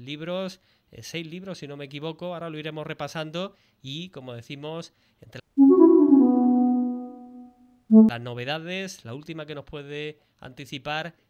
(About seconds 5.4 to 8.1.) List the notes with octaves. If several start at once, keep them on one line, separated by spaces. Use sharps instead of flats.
C#4
F#4
E4
D4
C#4
B3
A3